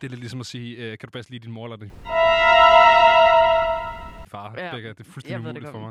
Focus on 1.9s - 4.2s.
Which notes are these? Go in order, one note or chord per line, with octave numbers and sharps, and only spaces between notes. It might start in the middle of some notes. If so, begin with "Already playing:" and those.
E5 F5 A#5 B5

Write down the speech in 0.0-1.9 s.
Det er lidt ligesom at sige, uh, kan du bedst lide din mor eller din